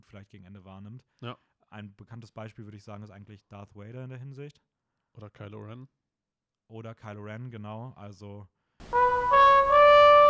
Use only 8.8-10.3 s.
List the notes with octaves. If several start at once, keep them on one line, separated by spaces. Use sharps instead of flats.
B4
C#5
D5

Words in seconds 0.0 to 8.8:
vielleicht gegen Ende wahrnimmt. Ja. Ein bekanntes Beispiel, würde ich sagen, ist eigentlich Darth Vader in der Hinsicht. Oder Kylo Ren. Oder Kylo Ren, genau. Also